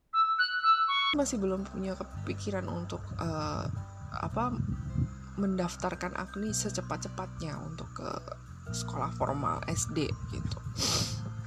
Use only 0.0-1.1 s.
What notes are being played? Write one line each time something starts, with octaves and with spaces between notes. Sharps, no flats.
E6
F#6
E6
C#6